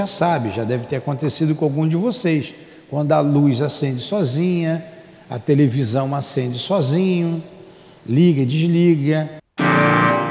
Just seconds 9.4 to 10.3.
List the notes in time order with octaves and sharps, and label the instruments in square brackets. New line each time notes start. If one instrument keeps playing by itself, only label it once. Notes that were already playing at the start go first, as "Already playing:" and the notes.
[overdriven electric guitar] F2 D3 [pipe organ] A#2 G4